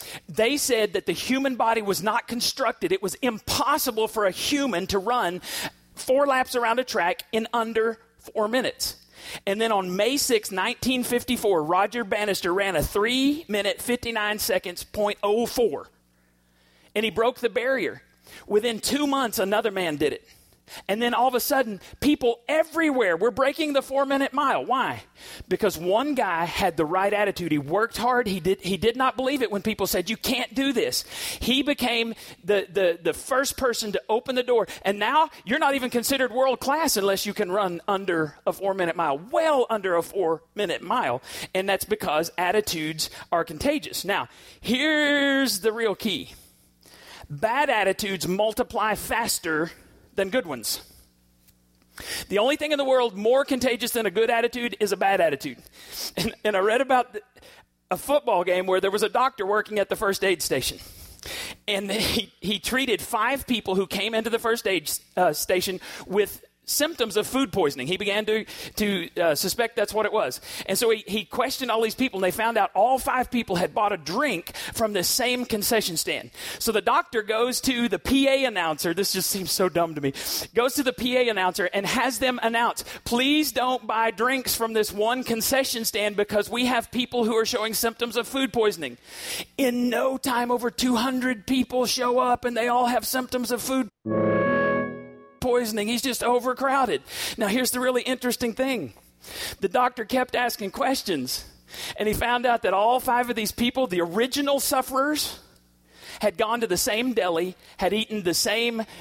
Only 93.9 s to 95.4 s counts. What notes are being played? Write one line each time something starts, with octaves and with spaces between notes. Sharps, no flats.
A2 F3 G#3 C#5
E2 B2 G#3 B3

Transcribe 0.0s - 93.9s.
they said that the human body was not constructed, it was impossible for a human to run four laps around a track in under four minutes. And then on May 6, 1954, Roger Bannister ran a 3 minute 59 seconds point oh four, And he broke the barrier. Within two months, another man did it. And then all of a sudden, people everywhere were breaking the four minute mile. Why? Because one guy had the right attitude. He worked hard. He did, he did not believe it when people said, You can't do this. He became the, the, the first person to open the door. And now you're not even considered world class unless you can run under a four minute mile, well under a four minute mile. And that's because attitudes are contagious. Now, here's the real key bad attitudes multiply faster than good ones. The only thing in the world more contagious than a good attitude is a bad attitude. And, and I read about a football game where there was a doctor working at the first aid station. And he, he treated five people who came into the first aid uh, station with symptoms of food poisoning. He began to, to uh, suspect that's what it was. And so he, he questioned all these people, and they found out all five people had bought a drink from the same concession stand. So the doctor goes to the PA announcer. This just seems so dumb to me. Goes to the PA announcer and has them announce, please don't buy drinks from this one concession stand because we have people who are showing symptoms of food poisoning. In no time, over 200 people show up and they all have symptoms of food